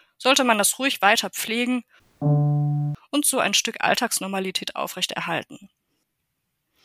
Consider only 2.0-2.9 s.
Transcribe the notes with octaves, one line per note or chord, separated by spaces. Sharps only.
D3